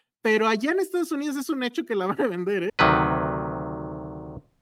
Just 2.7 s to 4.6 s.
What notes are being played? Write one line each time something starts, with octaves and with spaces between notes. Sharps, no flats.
D2 C3 D#3 F#3 B4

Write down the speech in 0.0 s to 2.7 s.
pero allá en Estados Unidos es un hecho que la van a vender, ¿eh?